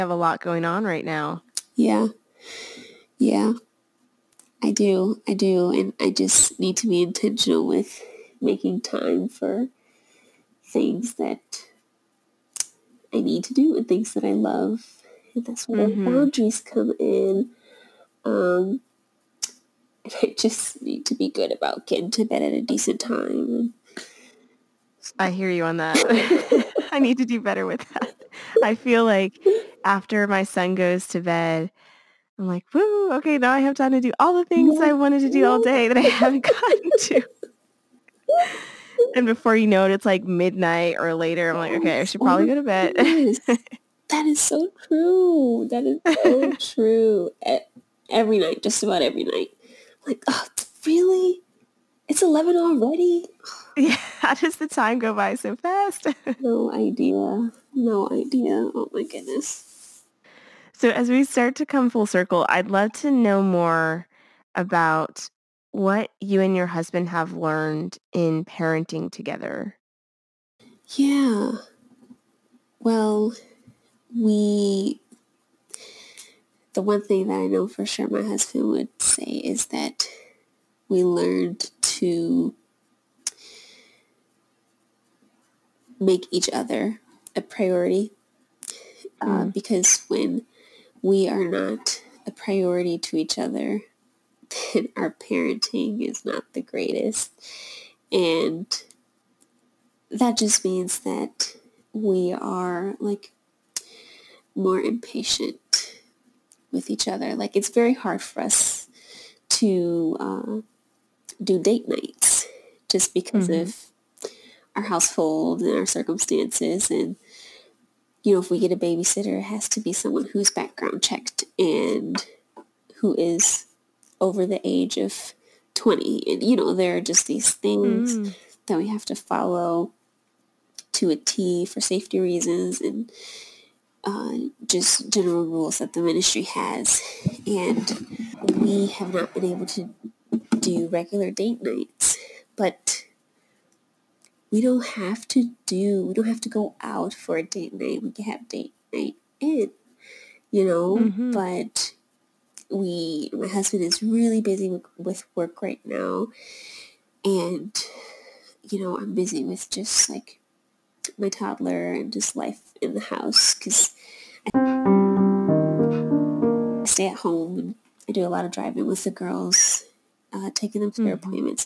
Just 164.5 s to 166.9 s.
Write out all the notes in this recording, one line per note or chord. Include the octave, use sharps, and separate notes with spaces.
C4
G3
G3
D#3
A#3
D4
A#3